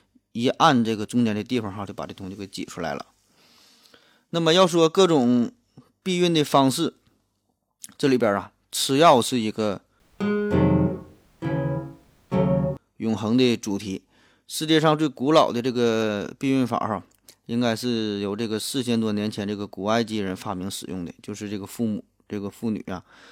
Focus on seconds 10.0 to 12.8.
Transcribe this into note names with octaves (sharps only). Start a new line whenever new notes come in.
G#3
F2 C3 D#3 F#3
D#2 C#3 E3
D#2 C#3 F#3 A3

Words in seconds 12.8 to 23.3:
永恒的主题。世界上最古老的这个避孕法哈，应该是由这个四千多年前这个古埃及人发明使用的，就是这个父母这个妇女啊，